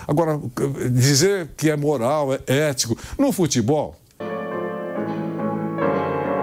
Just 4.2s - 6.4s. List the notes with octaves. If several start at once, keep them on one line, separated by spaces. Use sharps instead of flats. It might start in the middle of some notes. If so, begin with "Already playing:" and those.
Already playing: G#2 F3 A3 C4 D5
C#5
G#2 F3 A3 C4 C5
A2 E3 G#3 C#4 C#5
A2 E3 G#3 C#4
C#5
F#2 D3 G3 A#3 C#4 C5
D3 G3 A#3 C#4